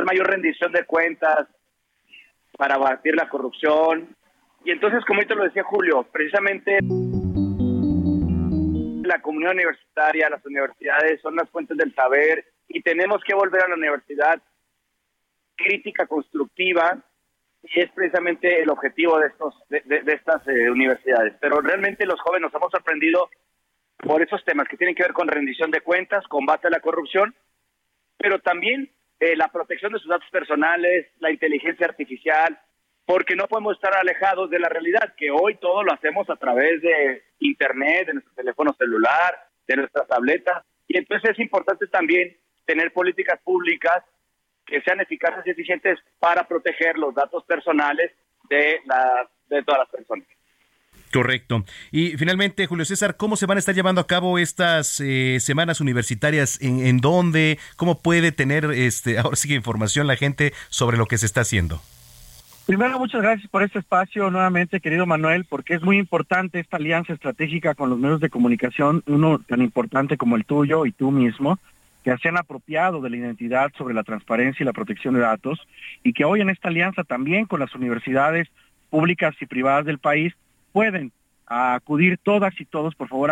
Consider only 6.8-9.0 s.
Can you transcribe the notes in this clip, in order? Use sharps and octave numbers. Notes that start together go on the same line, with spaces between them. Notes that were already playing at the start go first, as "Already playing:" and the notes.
Already playing: B2 F#3
F#4
G2 F#4
F#2
G2 D4
G2 B3
D4
F2
D4
E2
F#3
E2 D#4
A#3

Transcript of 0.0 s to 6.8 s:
mayor rendición de cuentas para abatir la corrupción. Y entonces, como ahorita lo decía Julio, precisamente